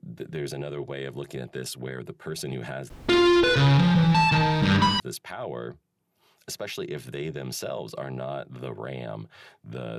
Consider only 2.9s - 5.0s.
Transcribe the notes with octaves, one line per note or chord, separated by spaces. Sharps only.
F4
B4
C#3
F3
E3
A5
D#3
G2
B5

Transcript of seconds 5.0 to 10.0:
this power, especially if they themselves are not the Ram, the